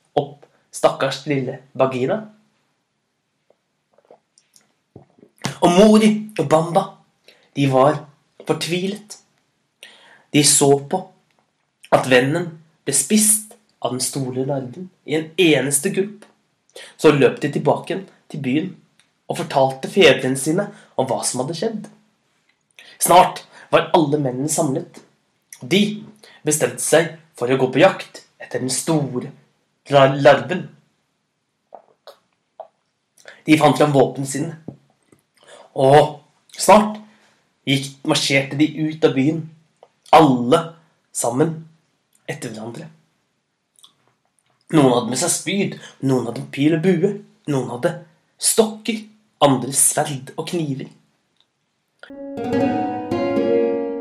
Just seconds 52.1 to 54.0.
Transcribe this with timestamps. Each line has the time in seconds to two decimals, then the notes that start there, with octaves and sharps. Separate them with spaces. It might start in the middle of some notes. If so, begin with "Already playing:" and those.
Already playing: C#4
52.37 A#3
52.44 B3
52.53 C#4
52.60 B3 D#4
53.11 C#4 F4
53.36 A#3 C#4